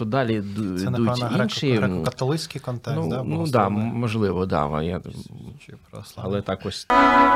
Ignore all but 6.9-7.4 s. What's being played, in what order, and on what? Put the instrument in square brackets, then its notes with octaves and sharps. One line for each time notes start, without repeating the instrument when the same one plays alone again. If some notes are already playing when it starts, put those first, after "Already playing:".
Already playing: [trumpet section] B3 [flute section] C#4 E4 B4